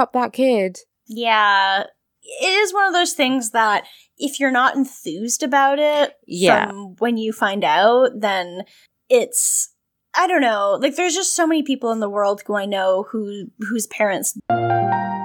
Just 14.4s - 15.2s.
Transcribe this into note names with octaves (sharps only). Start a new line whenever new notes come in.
A#2 F5
G5
G3
A#5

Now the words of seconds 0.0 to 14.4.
up that kid. Yeah. It is one of those things that if you're not enthused about it Yeah. from when you find out, then it's I don't know. Like there's just so many people in the world who I know who whose parents